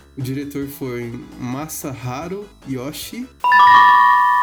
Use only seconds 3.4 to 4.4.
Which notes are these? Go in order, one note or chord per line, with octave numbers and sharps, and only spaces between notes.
B5
A6
D6
A#6
C#6